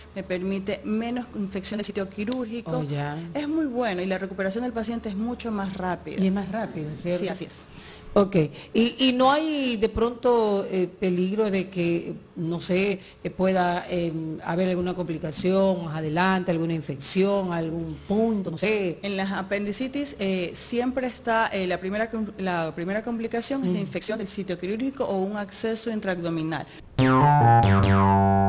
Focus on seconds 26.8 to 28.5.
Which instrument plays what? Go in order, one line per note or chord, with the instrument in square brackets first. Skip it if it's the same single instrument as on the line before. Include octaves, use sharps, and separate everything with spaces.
[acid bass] C3
D3
A#2
G2
G2